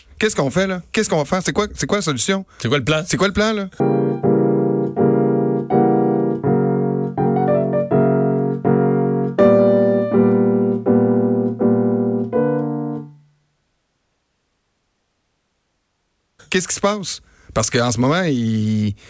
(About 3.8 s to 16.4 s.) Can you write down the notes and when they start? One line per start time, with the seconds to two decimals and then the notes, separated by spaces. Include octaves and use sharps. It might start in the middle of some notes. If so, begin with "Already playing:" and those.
Already playing: C#3 E3 G3 A#3 G5
4.23 C#3 E3 G3 A#3
4.96 C#3 E3 G3 A#3
5.70 C#3 E3 G3 A#3 F#5
6.43 C#3 F#3 A#3
7.17 C#3 F#3 A#3 G5
7.36 F#5
7.48 D5
7.55 E5
7.73 D5
7.91 C#3 F#3 A#3 E5
8.65 C#3 F#3 A#3
9.38 A#2 G3 B3 D5
10.11 A#2 G3 B3
10.86 A#2 G3 B3
11.59 A#2 G3 B3
12.33 D3 A#3 B4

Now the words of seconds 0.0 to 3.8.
qu'est-ce qu'on fait là? Qu'est-ce qu'on va faire? C'est quoi, c'est quoi la solution? C'est quoi le plan? C'est quoi le plan, là?